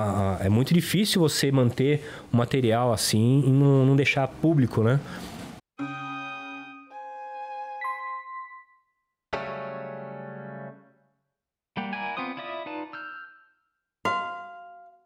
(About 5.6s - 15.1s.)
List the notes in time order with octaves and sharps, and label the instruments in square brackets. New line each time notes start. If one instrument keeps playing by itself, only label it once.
[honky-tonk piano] C#3 [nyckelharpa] G5 D#6
[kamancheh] C5 G#5
[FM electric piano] C6 B6
[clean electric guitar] C#3 F#3 G3 A3 C#4
[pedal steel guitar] G3 A#3 G4 F#5
E4 A#4 D5 F#5 G#5
B3 C4 F4 C5 D#6
E4 F4 D5 E5 D#6
D#4 F4 B4 D5 A5
E6 F6 G6
[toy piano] F#4 [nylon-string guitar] F5